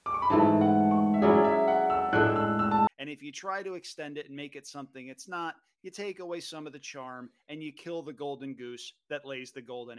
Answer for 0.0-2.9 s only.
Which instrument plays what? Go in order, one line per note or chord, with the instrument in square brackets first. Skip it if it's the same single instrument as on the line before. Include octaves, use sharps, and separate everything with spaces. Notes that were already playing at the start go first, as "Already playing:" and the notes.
[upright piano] D6
C#6
B5
[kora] G#2 E3 A3 [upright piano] A5
[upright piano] F#5
C#6
E5
[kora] F#3 C#4 E4 G#4 [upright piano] D5
[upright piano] E5
F#5
E6
[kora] A2 G#3 D4 A4 [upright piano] F#6
[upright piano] E6
E6
A5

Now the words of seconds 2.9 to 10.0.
And if you try to extend it and make it something it's not, you take away some of the charm and you kill the golden goose that lays the golden